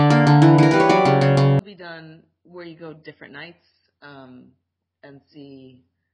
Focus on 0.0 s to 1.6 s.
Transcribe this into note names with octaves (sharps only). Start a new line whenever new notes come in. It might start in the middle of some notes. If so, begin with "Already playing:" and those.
Already playing: D3 D5
A#3
D3
E3
E3 A#4
G3 B4
C#5
F#3 D5
C#3
C#3
C#3